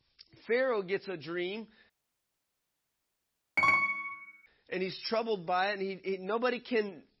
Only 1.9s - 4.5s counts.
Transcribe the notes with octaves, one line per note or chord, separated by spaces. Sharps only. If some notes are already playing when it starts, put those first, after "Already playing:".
C#7
C#6
C#7
C#6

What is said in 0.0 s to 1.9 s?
Pharaoh gets a dream,